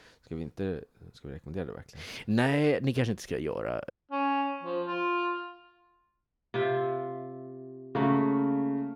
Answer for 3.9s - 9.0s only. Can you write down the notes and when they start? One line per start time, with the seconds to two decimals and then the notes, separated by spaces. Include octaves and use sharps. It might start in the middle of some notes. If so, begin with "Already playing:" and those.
4.11 C#4
4.63 F3
4.86 F4
6.54 C3 F4 E5
7.95 C#3 A3 A#3 F#4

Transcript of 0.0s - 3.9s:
Ska vi inte ska vi rekommendera det verkligen? Nej, ni kanske inte ska göra.